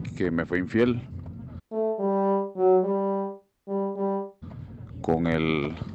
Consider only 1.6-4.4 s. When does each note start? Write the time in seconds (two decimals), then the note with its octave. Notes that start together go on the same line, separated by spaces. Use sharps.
1.72 A3
1.99 G3
2.56 F#3
2.84 G3
3.68 G3
3.96 G3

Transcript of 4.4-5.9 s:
con el